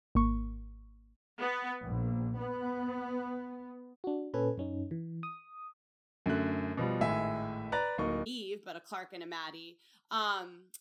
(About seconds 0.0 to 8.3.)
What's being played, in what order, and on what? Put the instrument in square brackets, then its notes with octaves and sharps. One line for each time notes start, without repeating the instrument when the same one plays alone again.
[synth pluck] G#1 A#3 C#6
[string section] B3
A#1
B3
[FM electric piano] D4 F#4
A#2 C#4 A4 B4 G#5
F#2 C#4 D#4
E3
D#6
[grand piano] F#2 D3 A3 F#6
B2 F3 G3
G#1 A2 G#3 E5 G#5
B4 D5 A#5 F#6 A6
D1 A#3 D#4 C#6